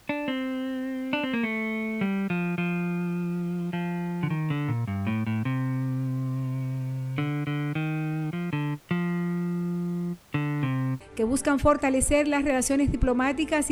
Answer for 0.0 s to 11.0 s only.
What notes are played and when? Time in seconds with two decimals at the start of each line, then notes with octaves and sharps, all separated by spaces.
0.09 D4
0.28 C4
1.13 D4
1.23 C4
1.33 A#3
1.43 A3
2.01 G3
2.30 F3
2.58 F3
3.73 F3
4.23 D3
4.30 D#3
4.50 D3
4.68 A#2
4.87 G2
5.07 A2
5.27 A2
5.45 C3
7.18 D3
7.47 D3
7.75 D#3
8.33 F3
8.53 D3
8.91 F3
10.34 D3
10.63 C3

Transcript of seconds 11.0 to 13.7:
que buscan fortalecer las relaciones diplomáticas